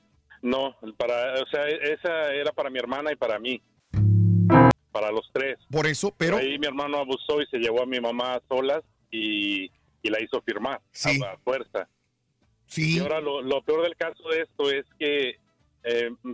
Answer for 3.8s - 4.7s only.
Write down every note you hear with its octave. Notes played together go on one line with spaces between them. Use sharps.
G#2 F3
E1 C4 E4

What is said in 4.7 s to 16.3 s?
para los tres. Por eso, pero... Ahí mi hermano abusó y se llevó a mi mamá a solas y, y la hizo firmar Sí. a la fuerza. Sí. Y ahora lo, lo peor del caso de esto es que eh,